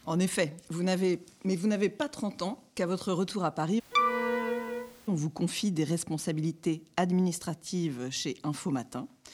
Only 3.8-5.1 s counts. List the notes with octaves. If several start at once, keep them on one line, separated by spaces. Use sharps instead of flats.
A#3 B4 D6